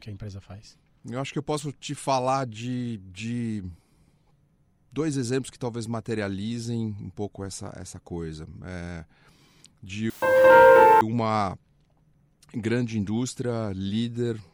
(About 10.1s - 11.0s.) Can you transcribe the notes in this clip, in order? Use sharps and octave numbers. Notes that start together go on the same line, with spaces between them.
C5
C5
A#4
A4